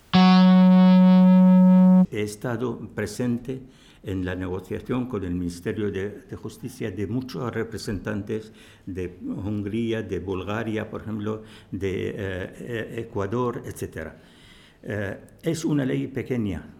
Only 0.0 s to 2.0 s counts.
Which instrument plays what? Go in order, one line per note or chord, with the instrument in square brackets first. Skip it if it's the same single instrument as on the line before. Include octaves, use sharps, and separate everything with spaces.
[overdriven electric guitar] F#3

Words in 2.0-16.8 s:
estado presente en la negociación con el Ministerio de, Justicia de muchos representantes de Hungría, de Bulgaria, por ejemplo, de Ecuador, etc. es una ley pequeña,